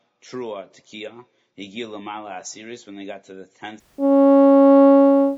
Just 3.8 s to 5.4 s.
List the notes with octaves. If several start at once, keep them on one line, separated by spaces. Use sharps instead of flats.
C#4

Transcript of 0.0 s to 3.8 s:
Trua, Tekiah. Higil Lamala Asiris, when they got to the tenth